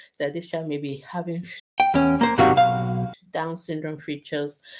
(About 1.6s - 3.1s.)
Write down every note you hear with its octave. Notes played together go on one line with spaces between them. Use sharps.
G5
E2 C#4
A#3 C5
G#2 C3 D#3 G3 F#4 F5
B1 F5